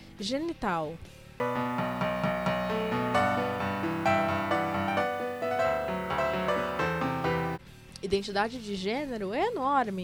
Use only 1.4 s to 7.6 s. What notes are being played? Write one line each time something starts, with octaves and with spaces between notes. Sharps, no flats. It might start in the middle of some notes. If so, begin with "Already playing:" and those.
Already playing: B2 B4 D5
B2
B1
B1
B1
B1
A3
B2
G2 D5 F#5
B3
G2
E3
G2 E5 G5
G2
E3 D5 F#5
G2
G5
B3 D5 F#5
B3
B3 E5
F#5
C5 E5
D2
F#3
D2
C5 E5
F#3
B4 D5
B3
E2 A4 C5
C3
E2 G4 B4